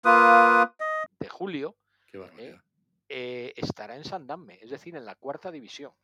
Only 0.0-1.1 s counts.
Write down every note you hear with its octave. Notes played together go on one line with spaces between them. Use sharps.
A#3 F4 B4 D#6
D#5